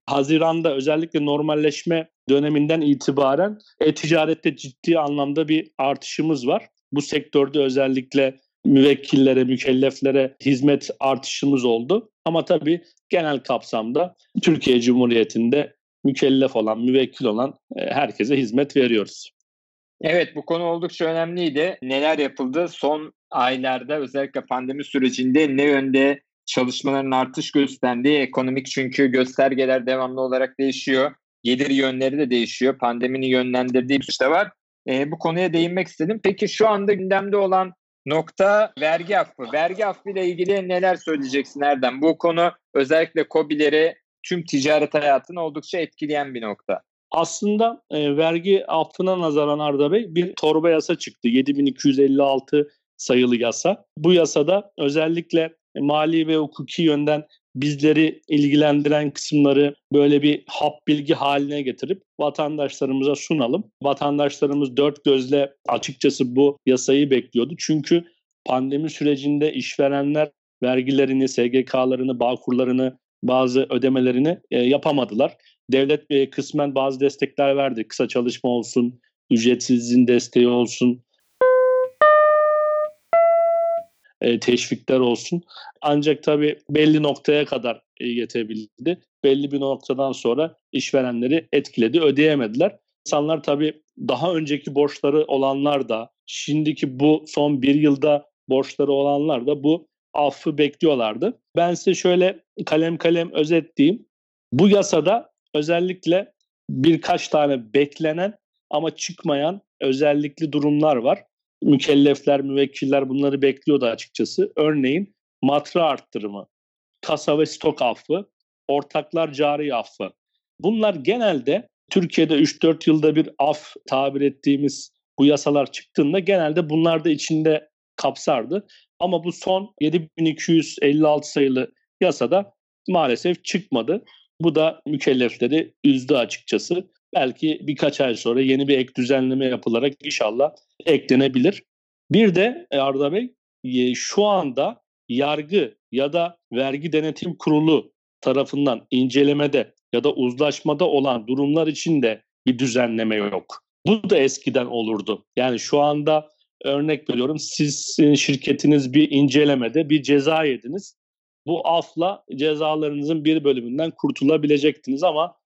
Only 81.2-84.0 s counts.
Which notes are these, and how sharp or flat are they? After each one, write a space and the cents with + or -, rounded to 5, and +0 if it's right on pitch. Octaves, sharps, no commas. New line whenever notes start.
C5 -40
D#5 -45
E5 +35